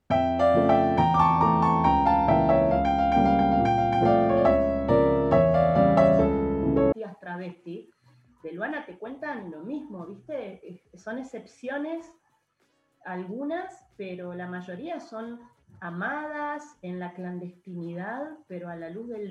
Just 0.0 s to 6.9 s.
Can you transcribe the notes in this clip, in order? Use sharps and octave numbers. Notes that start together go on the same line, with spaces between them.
F2 E5 G5
D5 F5
C#3 F3 A3
E5 G5
E2 G5 A#5
D6
A5 C#6
E3 A3 A#5 D6
A5 C#6
C#2 G5 A#5
F5 A5
C#3 E3 A#3 E5 G5
C#5 E5
C#2 F5
G5
F5
C#3 G3 A#3 G5
F5
G5
F5
A#2
G5
F5
G5
F3 A3 D5 F5
C#5
D5
C#2 C#5 E5
C#3 F3 A#4 D5
E2 C#5 E5
D5 F5
C#3 G3 D5 F5
C#5 E5
C#2 A4
C#3 E3
A4 C#5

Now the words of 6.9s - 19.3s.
tías travestis, de Luana te cuentan lo mismo, ¿viste? Son excepciones algunas, pero la mayoría son amadas en la clandestinidad, pero a la luz del